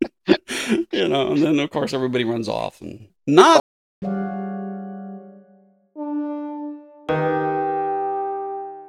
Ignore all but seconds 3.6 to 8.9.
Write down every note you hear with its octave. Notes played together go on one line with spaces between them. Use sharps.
G3 G#4 C#5 D5 F5 F#5
D4
D#3 G4 B4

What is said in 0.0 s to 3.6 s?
you know, and then of course everybody runs off. And not